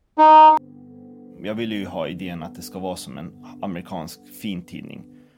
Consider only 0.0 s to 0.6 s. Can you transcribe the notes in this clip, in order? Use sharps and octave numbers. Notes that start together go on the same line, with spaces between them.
D#4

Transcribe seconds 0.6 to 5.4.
Jag ville ju ha idén att det ska vara som en amerikansk fintidning.